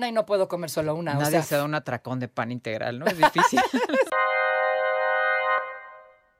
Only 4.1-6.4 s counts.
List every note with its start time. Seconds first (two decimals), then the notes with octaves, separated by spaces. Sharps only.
4.12 C5 D#5 F#5 G5 A#5 C6